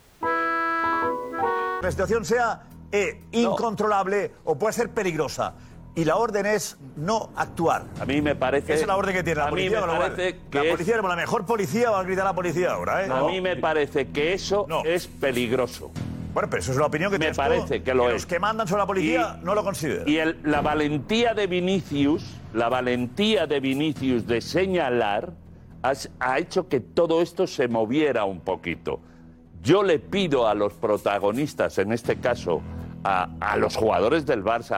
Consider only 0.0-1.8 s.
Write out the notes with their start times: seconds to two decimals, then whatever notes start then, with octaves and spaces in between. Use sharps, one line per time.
0.23 E4 B4 B5
0.84 B5
0.93 C#6
1.02 B4 B5
1.32 E4
1.38 G5
1.42 F#4 A#4 A#5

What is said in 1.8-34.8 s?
que la situación sea eh, incontrolable o puede ser peligrosa. Y la orden es no actuar. A mí me parece... Esa es la orden que tiene la a policía. mí me parece que la es- policía, como la mejor policía, va a gritar a la policía ahora. ¿eh? A mí me parece que eso No. es peligroso. Bueno, pero eso es una opinión que Me tienes tú, parece que lo Los es. que mandan sobre la policía Y- no lo consideran. Y el- la valentía de Vinicius, la valentía de Vinicius de señalar, has- ha hecho que todo esto se moviera un poquito. Yo le pido a los protagonistas, en este caso a, a los jugadores del Barça,